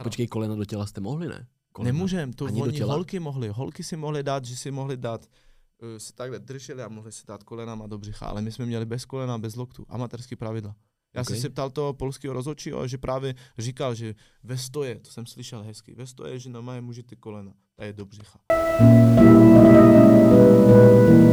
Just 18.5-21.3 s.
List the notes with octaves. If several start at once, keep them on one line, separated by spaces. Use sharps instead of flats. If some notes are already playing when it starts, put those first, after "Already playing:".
Already playing: E5
A#2 A#3 C#4
B2 G3 A#3 E4 E5
C#3 G#3 D#4 D#5
E5
D#5
C#3 G#3 C#4
B2 G3 C#4 B4
A#2 G#3 D#4 B4
E3 A#3 E4 A#4